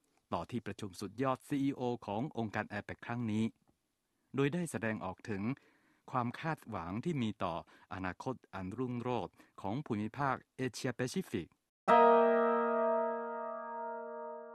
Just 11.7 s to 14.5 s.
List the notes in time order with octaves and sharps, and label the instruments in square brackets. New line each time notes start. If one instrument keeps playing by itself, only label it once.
[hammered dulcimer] A#3 D#5 E5 G5